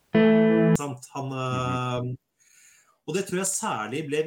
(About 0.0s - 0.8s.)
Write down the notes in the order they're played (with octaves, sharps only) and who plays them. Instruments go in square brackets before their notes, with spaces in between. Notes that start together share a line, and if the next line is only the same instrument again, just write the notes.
[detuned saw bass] E3 [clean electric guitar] A3